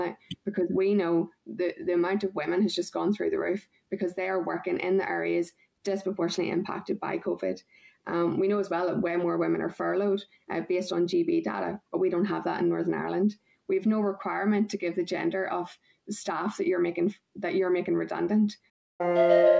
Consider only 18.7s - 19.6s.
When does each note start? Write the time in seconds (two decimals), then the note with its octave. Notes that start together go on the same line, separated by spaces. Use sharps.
19.00 F3
19.16 E5
19.29 D#5
19.45 C#5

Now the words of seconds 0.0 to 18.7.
it? Because we know the, the amount of women has just gone through the roof because they are working in the areas disproportionately impacted by COVID. Um, we know as well that way more women are furloughed uh, based on GB data, but we don't have that in Northern Ireland. We have no requirement to give the gender of staff that you're making that you're making redundant.